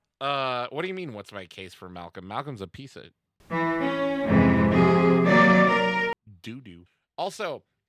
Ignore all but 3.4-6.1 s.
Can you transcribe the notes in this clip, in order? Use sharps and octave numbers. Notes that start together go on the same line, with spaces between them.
E3
C#4
F2 G#2 C3 E3 G#3
C3 F3 G#4
D#3 F#3 A#3 D5
A#4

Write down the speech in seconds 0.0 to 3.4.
Uh, what do you mean? What's my case for Malcolm? Malcolm's a piece of